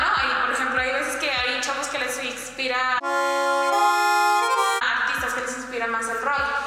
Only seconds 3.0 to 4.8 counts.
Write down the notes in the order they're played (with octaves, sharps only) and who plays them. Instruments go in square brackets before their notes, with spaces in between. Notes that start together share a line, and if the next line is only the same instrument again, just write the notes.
[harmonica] C#4 F4
F4 G#4
A#4
C5
G4 A#4